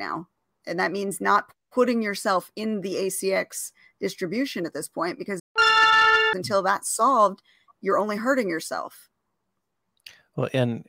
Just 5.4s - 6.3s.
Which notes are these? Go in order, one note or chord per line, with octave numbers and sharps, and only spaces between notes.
A4 F6 A6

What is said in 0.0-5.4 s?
now. And that means not putting yourself in the ACX distribution at this point because